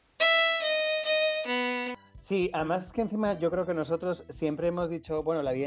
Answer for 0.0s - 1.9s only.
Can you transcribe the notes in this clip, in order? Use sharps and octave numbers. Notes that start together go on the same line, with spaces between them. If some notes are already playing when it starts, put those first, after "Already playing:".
E5
D#5
D#5
B3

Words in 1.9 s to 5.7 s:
Sí, además es que encima yo creo que nosotros siempre hemos dicho, bueno, la vida